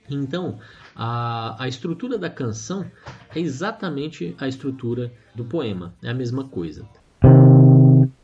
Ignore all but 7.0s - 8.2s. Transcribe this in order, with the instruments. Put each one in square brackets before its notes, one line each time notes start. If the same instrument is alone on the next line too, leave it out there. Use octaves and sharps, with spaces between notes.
[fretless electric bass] C3 D#3